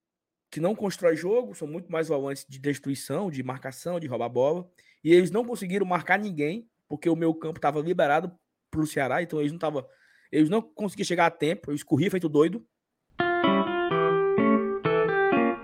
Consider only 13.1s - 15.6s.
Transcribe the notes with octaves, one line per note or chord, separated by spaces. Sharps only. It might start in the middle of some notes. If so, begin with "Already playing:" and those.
F4
G3 C#4 E4
F4
E3 G4
A3 C#4
E3 A4
G4
A#3 C#4 F4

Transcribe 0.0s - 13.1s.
que não constrói jogo, são muito mais volantes de destruição, de marcação, de roubar bola. E eles não conseguiram marcar ninguém, porque o meu campo estava liberado para o Ceará, então eles não estavam. Eles não conseguiam chegar a tempo, eu escorria feito doido.